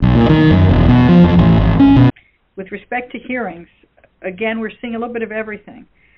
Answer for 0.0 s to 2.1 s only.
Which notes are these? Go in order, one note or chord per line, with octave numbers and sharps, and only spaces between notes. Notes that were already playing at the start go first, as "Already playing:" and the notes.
B1
A#2
D#3
F#2
E1
B2
F3
F2
A1
G#1
C#4
B2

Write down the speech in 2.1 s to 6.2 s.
With respect to hearings, again, we're seeing a little bit of everything.